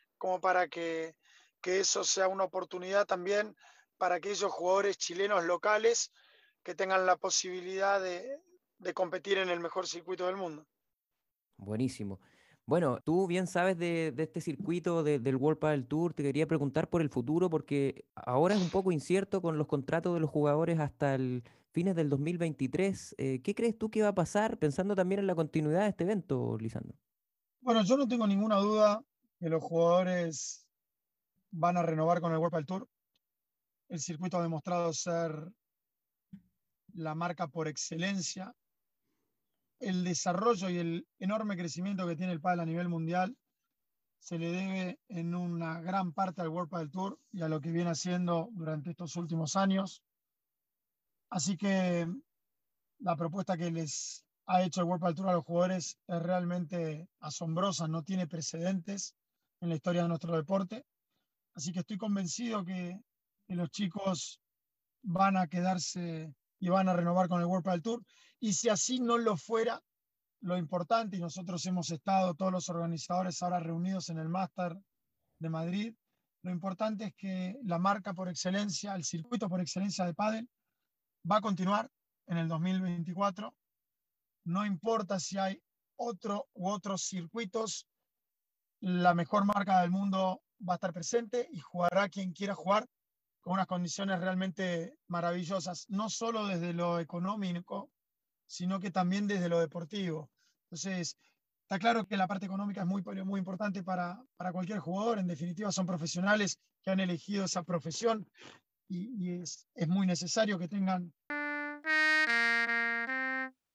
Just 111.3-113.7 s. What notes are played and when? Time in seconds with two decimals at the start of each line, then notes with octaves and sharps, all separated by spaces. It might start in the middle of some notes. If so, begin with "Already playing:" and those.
Already playing: D4
111.86 D#4
112.27 A#3
112.67 A#3
113.08 C4